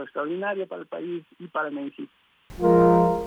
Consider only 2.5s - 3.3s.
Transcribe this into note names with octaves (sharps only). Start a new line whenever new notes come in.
F3 G#3 F4 A#4